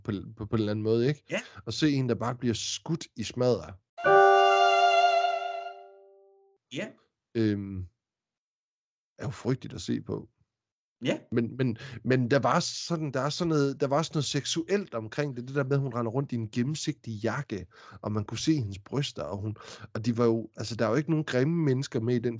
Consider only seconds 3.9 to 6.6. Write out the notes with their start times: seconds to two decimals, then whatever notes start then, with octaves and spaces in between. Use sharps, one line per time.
4.04 G4 D5 F5 F#6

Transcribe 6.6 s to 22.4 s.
ja, øhm, er jo frygteligt at se på. ja, Men, men, men der var sådan, der er sådan noget, der var sådan noget seksuelt omkring det, det der med, at hun render rundt i en gennemsigtig jakke, og man kunne se hendes bryster, og hun, og de var jo, altså der er jo ikke nogen grimme mennesker med i den